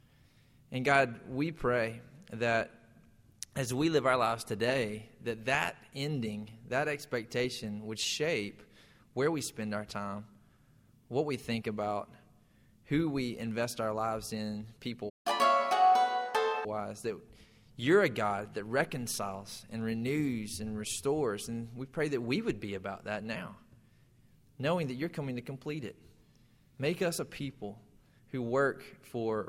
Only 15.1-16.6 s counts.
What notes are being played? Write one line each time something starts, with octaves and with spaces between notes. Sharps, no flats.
F4 D5 A5 B5
C#5 E5 F5
F#4 G#4 F#5
B4
A4 C5 D#5 A5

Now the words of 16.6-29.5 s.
wise, that you're a God that reconciles and renews and restores. And we pray that we would be about that now, knowing that you're coming to complete it. Make us a people who work for